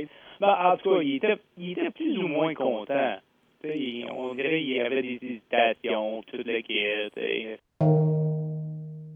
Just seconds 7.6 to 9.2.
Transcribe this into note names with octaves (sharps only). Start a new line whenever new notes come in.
D#3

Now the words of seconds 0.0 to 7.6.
tête. Ben, en tout cas, il était, il était plus ou moins content. Tu sais, il- on dirait qu'il y avait des hésitations, toute l'équipe, tu sais,